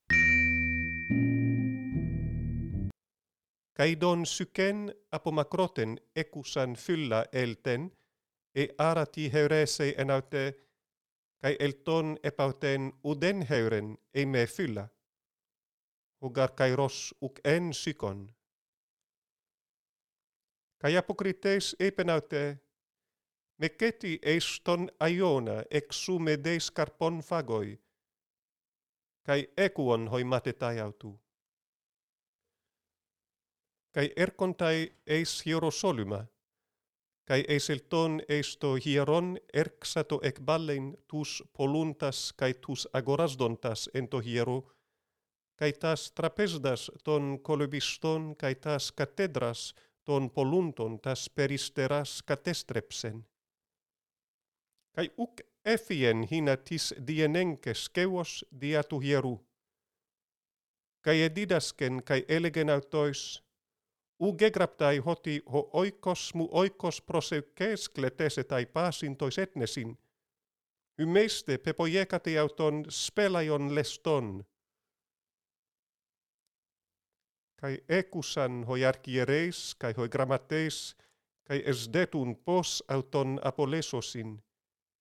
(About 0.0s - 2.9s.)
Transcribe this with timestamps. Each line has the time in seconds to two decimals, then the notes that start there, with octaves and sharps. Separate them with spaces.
0.10 E2 A#6 D7
1.10 A#2 G#3 C#4
1.58 C4
1.92 D#1 D#2 E3
2.70 F1 G2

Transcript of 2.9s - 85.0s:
Cae don syken apo makroten ecusan fylla elten, e arati heurese enaute, cae elton epauten uden heuren ei me fylla. Ουγαρ kairos uk en sykon. Kai apokrites epenaute, meceti eston aiona exume de scarpon fagoi, kai ecuon hoimatetai autu. Kai ercontai eis hierosoluma, kai eis elton eisto hieron erxato ec ballein tus poluntas kai tus agorasdontas ento hiero, kai tas trapesdas ton colebiston kai tas katedras ton polunton tas peristeras katestrepsen. Kai uk efien hina tis dienenkes kevos diatu hieru. Kai edidasken kai elegen autois, u gegraptai hoti ho oikos mu oikos proseukeskle tese tai paasintois etnesin, hymeiste pepojekati auton leston. Kai ekusan ho jarkiereis, kai hoi grammateis, kai esdetun pos auton apolesosin,